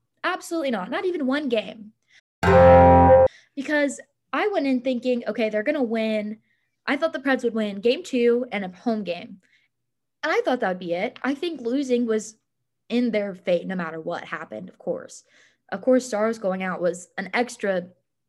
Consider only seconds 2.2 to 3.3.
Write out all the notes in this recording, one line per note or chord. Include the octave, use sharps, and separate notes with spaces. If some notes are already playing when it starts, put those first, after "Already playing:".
F2 C3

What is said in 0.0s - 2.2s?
Absolutely not. Not even one game.